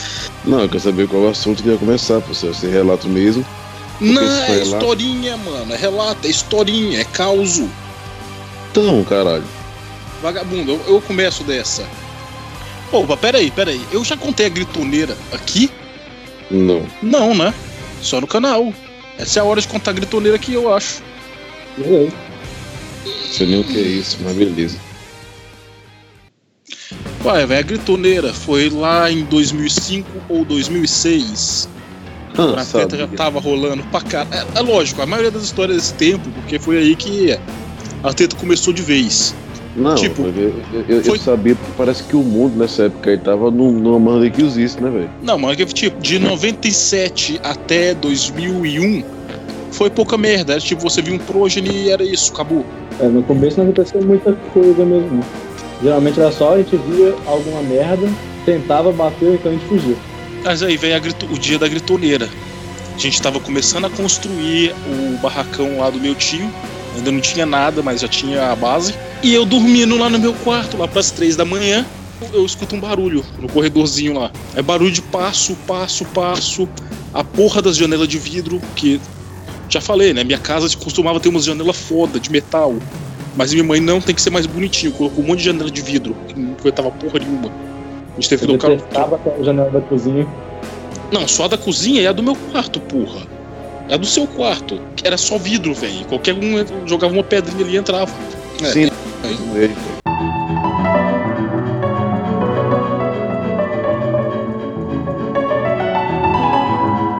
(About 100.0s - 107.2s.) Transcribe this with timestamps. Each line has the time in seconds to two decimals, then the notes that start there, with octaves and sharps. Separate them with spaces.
100.06 E2 A5
100.21 E2
100.36 E2
100.50 E2
100.56 A5
100.64 F#2 B5
100.79 F#2
100.84 E5
100.94 B3 D5
101.09 B3
101.24 A2
101.38 A2
101.54 B2
101.67 B2
101.82 G#2 C#5
101.98 G#2
102.13 F#2
102.27 A3
102.41 B2 B4
102.57 B2 C#5
102.71 B3 C#5
102.86 B2
103.00 G#3 E5
103.16 G#3
103.30 F#2 E5
103.44 A3 B4
103.59 F#3 D5
103.74 A2
103.84 C#5
103.88 B2 D5
104.03 B2
104.14 D5
104.18 A3 C#5
104.33 A3
104.47 A3
104.62 C#4
104.76 E2
104.91 C#3
105.07 F#3 C#5
105.21 A3
105.35 C#4 C#5
105.50 B2 D5
105.65 F#3 E5
105.80 F#3 F#5
105.95 B2 A5
106.09 E2
106.24 G#2 A5
106.34 B5
106.39 B3 G#5
106.53 C#4 B5
106.68 A2
106.83 G#2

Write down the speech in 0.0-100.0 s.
Não, eu quero saber qual é o assunto que ia começar, pô. Se você relato mesmo. Não, é relato... historinha, mano. É relato, é historinha, é causo. Então, caralho. Vagabundo, eu, eu começo dessa. Opa, peraí, peraí. Eu já contei a gritoneira aqui? Não. Não, né? Só no canal. Essa é a hora de contar a gritoneira aqui, eu acho. Não sei nem o que é isso, mas beleza. Ué, velho, a gritoneira foi lá em 2005 ou 2006. Ah, a treta já tava rolando pra caralho. É, é, lógico, a maioria das histórias desse tempo, porque foi aí que a treta começou de vez. Não, tipo, eu, eu, foi... eu, sabia porque parece que o mundo nessa época aí tava numa mandrakezice, né, velho? Não, mano, tipo, de 97 até 2001 foi pouca merda. Era tipo, você viu um progeny e era isso, acabou. É, no começo não aconteceu muita coisa mesmo. Geralmente era só a gente via alguma merda, tentava bater, então a gente fugia. Mas aí veio grito... o dia da gritoneira. A gente tava começando a construir o barracão lá do meu tio Ainda não tinha nada, mas já tinha a base. E eu dormindo lá no meu quarto, lá pras três da manhã. eu escuto um barulho no corredorzinho lá. É barulho de passo, passo, passo. A porra das janelas de vidro, que já falei, né? Minha casa costumava ter umas janelas foda de metal. Mas minha mãe não tem que ser mais bonitinho. Colocou um monte de janela de vidro, que não aguentava porra nenhuma. A gente teve que colocar. a janela da cozinha. Não, só a da cozinha é a do meu quarto, porra. É a do seu quarto. Era só vidro, velho. Qualquer um jogava uma pedrinha ali e entrava. É, Sim, continuei,